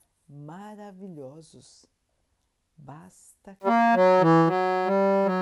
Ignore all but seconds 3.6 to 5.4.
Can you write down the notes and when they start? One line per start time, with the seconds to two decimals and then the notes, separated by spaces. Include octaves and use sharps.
3.64 G3
3.67 A#3
3.95 F#3
4.21 E3
4.47 F#3
4.86 G3
5.25 F#3